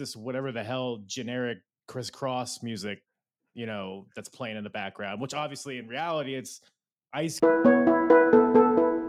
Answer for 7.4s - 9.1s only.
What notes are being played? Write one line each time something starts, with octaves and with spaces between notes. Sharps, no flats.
E4 B4
B3 C#5
E4
E4 B4
B3 A4
B3 A4
E4 B4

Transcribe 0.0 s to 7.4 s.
this whatever the hell generic crisscross music, you know, that's playing in the background. Which obviously, in reality, it's Ice